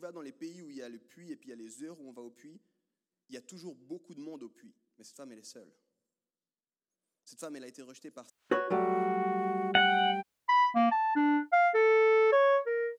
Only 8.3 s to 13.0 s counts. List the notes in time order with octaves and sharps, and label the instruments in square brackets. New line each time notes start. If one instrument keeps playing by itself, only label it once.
[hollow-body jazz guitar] F#4 B4 C#5
[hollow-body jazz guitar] F#3 G3 A3 [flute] F#4
[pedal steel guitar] F#5 [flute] G5
[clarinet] B5
A#3
A5
D4
F5
A4
C#5
A#4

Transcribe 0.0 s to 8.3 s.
vas dans les pays où il y a le puits et puis il y a les heures où on va au puits, il y a toujours beaucoup de monde au puits. Mais cette femme, elle est seule. Cette femme, elle a été rejetée par